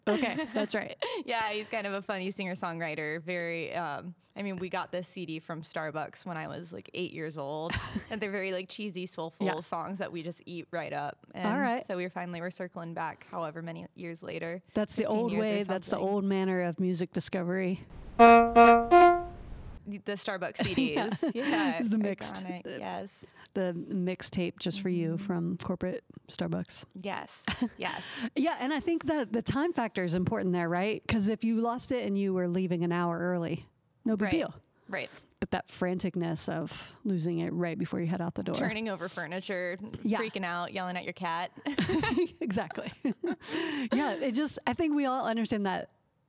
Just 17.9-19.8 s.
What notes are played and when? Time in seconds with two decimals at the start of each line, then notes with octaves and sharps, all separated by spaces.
18.20 A#3
18.56 A#3
18.92 F4